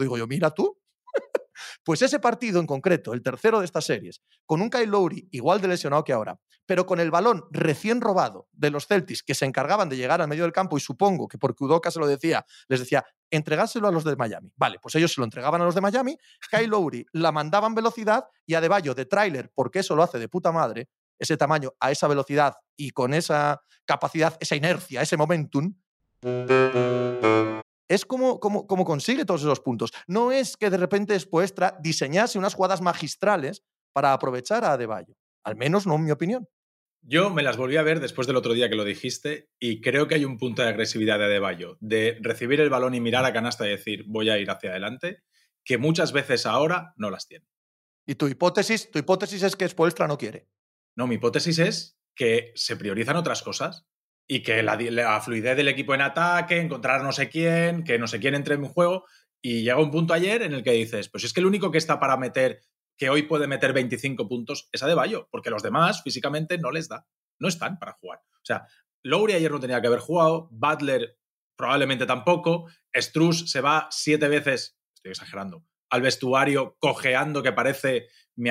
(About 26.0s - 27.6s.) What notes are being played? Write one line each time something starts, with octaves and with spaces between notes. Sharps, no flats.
B2
C3
B2
A2